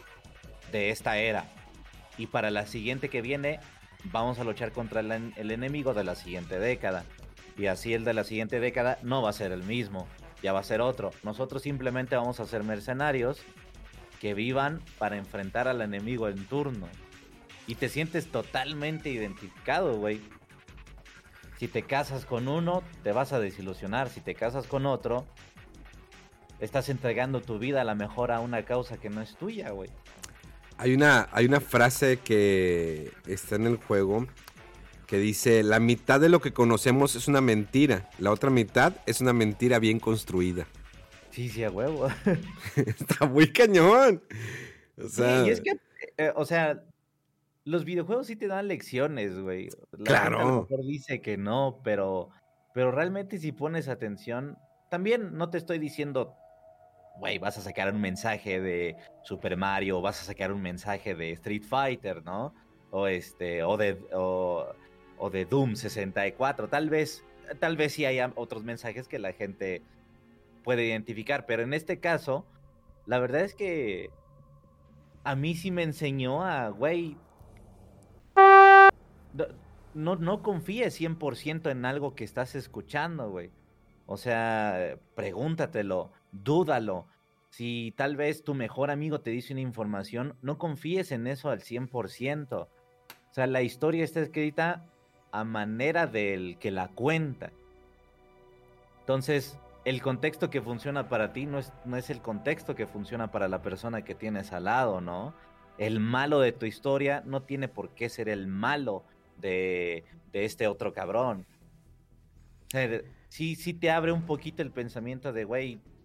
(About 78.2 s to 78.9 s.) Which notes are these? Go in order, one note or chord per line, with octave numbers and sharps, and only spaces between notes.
G4